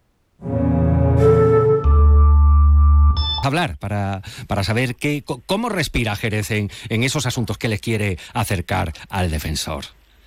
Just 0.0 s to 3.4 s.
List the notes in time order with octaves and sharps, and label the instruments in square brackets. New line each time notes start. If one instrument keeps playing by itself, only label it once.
[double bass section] E2 A#2 C#3
[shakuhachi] A4
[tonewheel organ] D2
A5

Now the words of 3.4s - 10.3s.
a hablar para, para saber qué, cómo respira Jerez en, esos asuntos que le quiere acercar al defensor.